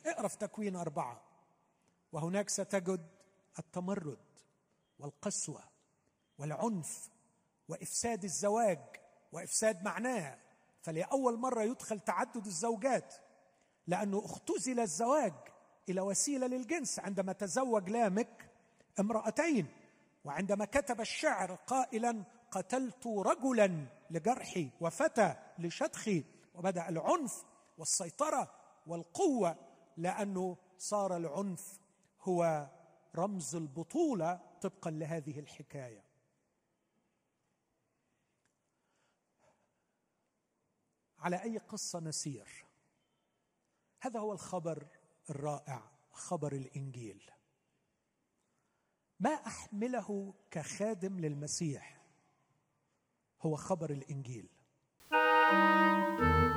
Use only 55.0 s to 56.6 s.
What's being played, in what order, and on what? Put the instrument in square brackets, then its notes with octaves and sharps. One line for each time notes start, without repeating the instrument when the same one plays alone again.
[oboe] D#4 [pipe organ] B4 G#5 A#5
[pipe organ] G3 E4
[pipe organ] E2 D#3 [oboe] A4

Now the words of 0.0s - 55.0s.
اقرا في تكوين أربعة. وهناك ستجد التمرد والقسوة والعنف وإفساد الزواج وإفساد معناه. فلأول مرة يدخل تعدد الزوجات لأنه اختزل الزواج إلى وسيلة للجنس. عندما تزوج لامك امرأتين وعندما كتب الشعر قائلا قتلت رجلا لجرحي وفتى لشدخي وبدأ العنف والسيطرة والقوة لأنه صار العنف هو رمز البطولة طبقا لهذه الحكاية. على أي قصة نسير؟ هذا هو الخبر الرائع خبر الإنجيل. ما أحمله كخادم للمسيح؟ هو خبر الإنجيل.